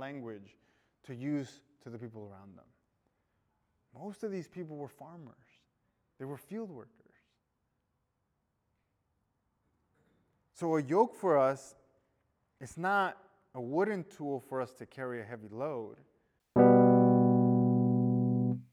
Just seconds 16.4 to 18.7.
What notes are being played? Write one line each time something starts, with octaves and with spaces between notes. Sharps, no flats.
B2 G3 B3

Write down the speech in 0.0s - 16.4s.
language to use to the people around them. Most of these people were farmers, they were field workers. So, a yoke for us, it's not a wooden tool for us to carry a heavy load,